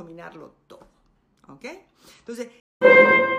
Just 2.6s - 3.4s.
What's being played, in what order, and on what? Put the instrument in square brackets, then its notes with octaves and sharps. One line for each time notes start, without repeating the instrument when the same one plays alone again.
[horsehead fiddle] C5